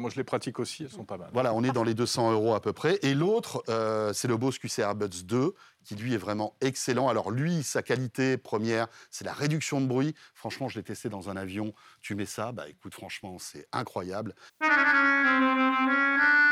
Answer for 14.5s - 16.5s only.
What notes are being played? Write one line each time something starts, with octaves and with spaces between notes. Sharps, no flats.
D#4
D4
C#4
D4
C#4
C4
C4
C4
C4
C#4
D4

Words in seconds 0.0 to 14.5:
Moi, je les pratique aussi. Elles sont pas mal. Voilà, on est dans les 200 euros à peu près. Et l'autre, euh, c'est le Bose QCR Buds 2, qui lui est vraiment excellent. Alors lui, sa qualité première, c'est la réduction de bruit. Franchement, je l'ai testé dans un avion. Tu mets ça, bah écoute, franchement, c'est incroyable.